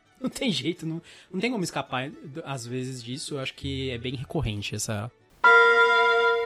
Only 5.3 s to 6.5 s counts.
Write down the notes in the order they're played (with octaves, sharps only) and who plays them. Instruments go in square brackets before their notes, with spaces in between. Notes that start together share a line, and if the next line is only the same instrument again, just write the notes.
[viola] A#4 F5 [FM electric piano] B5 [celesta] F6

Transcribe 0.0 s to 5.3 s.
Não tem jeito, não, não tem como escapar, às vezes, disso. Eu acho que é bem recorrente essa